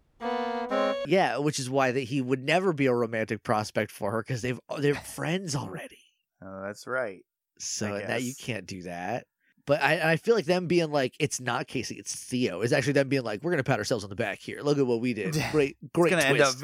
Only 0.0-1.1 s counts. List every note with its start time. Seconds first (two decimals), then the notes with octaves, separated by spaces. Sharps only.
0.21 A#3 B3
0.70 G#3 C4 C#5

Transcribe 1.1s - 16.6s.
yeah, which is why that he would never be a romantic prospect for her because they've they're friends already. Oh, that's right. So now you can't do that. But I, I feel like them being like, it's not Casey, it's Theo. Is actually them being like, we're gonna pat ourselves on the back here. Look at what we did. Great, great It's gonna twist.